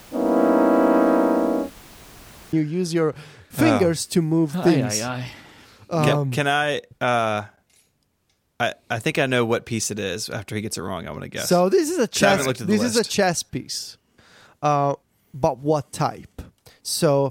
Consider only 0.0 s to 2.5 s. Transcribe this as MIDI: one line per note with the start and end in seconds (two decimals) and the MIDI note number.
0.13 1.62 55
0.13 1.62 58
0.13 1.62 59
0.13 1.62 61
0.13 1.62 63
0.13 1.62 64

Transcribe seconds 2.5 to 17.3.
you use your fingers to move things. aye, aye. Can, Um, can I? Uh, I I think I know what piece it is. After he gets it wrong, I want to guess. So this is a chess. haven't looked at the This is a chess piece, uh, but what type? So